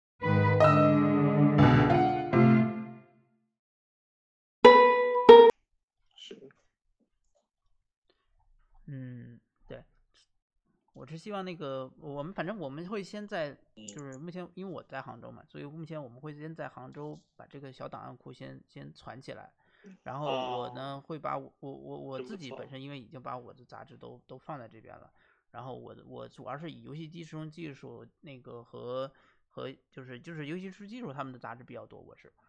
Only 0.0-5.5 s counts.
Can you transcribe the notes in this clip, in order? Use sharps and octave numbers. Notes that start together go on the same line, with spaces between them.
G#2 D#3 B4
D3 G#3 D#5 E6
C#2 B2
F4 F#5
C3 A3 F4
B4
A#4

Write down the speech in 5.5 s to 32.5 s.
是，嗯，对，我是希望那个我们反正我们会先在，就是目前因为我在杭州嘛，所以目前我们会先在杭州把这个小档案库先先攒起来，然后我呢会把我我我我自己本身因为已经把我的杂志都都放在这边了，然后我我主要是以游戏机使用技术那个和和就是就是游戏使用技术他们的杂志比较多，我是，